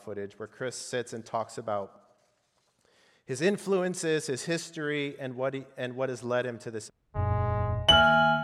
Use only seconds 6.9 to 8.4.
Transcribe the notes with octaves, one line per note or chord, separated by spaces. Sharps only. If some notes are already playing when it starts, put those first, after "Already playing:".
E1 F#2 A#2 G#3
D#3 A#3 E5 G#5 F6 F#7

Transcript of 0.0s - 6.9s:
footage where Chris sits and talks about his influences, his history, and what, he, and what has led him to this